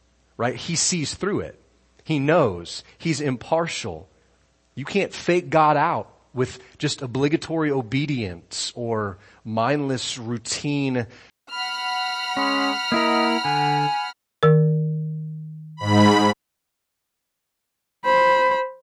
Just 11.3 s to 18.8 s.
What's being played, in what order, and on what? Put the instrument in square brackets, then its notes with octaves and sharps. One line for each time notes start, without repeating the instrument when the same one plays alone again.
[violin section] F#5 B5 F6
[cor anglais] G#3 [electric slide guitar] C#4
[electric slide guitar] A#3 E4 A#4 [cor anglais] D#5
[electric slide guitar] D3 [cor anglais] G#5
[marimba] D#3 A#4
[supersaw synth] G#2 B5
[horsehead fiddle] C5 B5